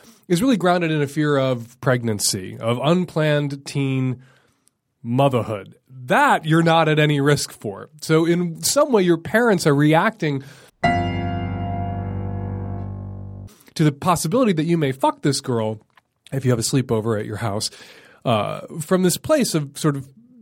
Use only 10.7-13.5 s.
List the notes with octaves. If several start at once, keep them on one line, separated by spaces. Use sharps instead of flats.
G1 F2 F5 B6